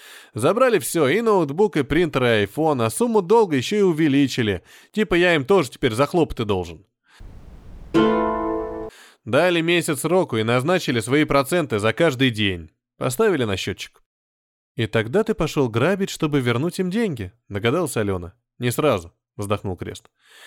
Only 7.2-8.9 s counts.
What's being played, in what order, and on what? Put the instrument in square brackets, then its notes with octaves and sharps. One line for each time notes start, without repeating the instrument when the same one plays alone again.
[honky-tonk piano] E3 A4 [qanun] A3 F4 B4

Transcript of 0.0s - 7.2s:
Забрали все, и ноутбук, и принтер, и айфон, а сумму долга еще и увеличили. Типа я им тоже теперь за хлопоты должен.